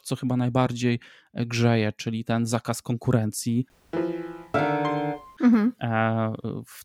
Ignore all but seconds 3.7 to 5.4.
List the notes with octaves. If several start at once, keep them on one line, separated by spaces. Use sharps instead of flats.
E3 F3
D3 D#3 E5 F5
C6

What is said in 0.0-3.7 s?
co chyba najbardziej grzeje, czyli ten zakaz konkurencji